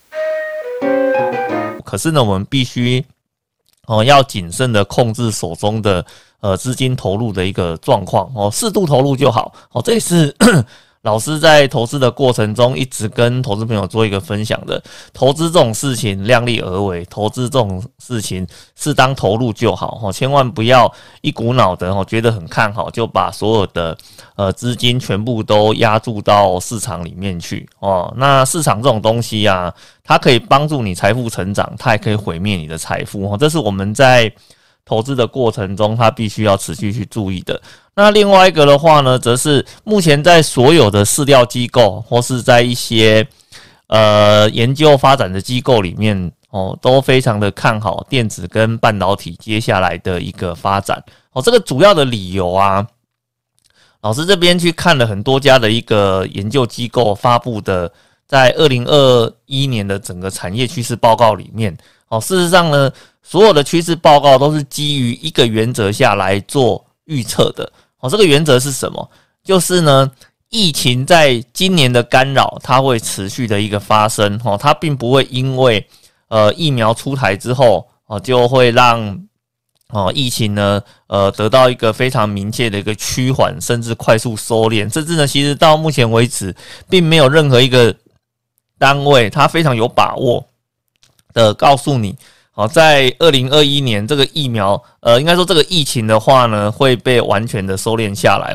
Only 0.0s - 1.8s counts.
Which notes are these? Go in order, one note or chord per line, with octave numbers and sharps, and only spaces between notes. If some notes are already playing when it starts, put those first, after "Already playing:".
D#5
B4
C#4 G4 C5
B2 G#5
B4 G5
A2 D#4 F4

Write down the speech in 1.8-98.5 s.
可是呢，我们必须哦要谨慎的控制手中的呃资金投入的一个状况哦，适度投入就好。哦，这是。老师在投资的过程中，一直跟投资朋友做一个分享的，投资这种事情量力而为，投资这种事情适当投入就好哈，千万不要一股脑的哈，觉得很看好就把所有的呃资金全部都压注到市场里面去哦。那市场这种东西呀，它可以帮助你财富成长，它也可以毁灭你的财富哈。这是我们在投资的过程中，它必须要持续去注意的。那另外一个的话呢，则是目前在所有的饲料机构或是在一些呃研究发展的机构里面哦，都非常的看好电子跟半导体接下来的一个发展哦。这个主要的理由啊，老师这边去看了很多家的一个研究机构发布的，在二零二一年的整个产业趋势报告里面哦，事实上呢，所有的趋势报告都是基于一个原则下来做预测的。哦，这个原则是什么？就是呢，疫情在今年的干扰，它会持续的一个发生。哦，它并不会因为呃疫苗出台之后，哦就会让哦疫情呢呃得到一个非常明确的一个趋缓，甚至快速收敛。甚至呢，其实到目前为止，并没有任何一个单位，它非常有把握的告诉你。好，在二零二一年，这个疫苗，呃，应该说这个疫情的话呢，会被完全的收敛下来。